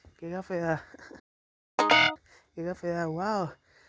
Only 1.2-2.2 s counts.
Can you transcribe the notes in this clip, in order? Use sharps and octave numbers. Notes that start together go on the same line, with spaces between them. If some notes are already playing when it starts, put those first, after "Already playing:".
G#3 D#4
D#4 F5 F#5